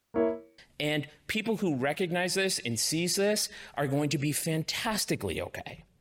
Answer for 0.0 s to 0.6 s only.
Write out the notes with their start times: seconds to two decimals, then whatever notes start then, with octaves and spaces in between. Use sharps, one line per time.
0.14 A#3 E4 A#4 C#5